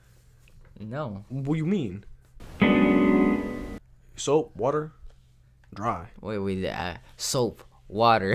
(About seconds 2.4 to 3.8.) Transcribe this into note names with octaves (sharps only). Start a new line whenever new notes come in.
F#2 G#3 B3 D4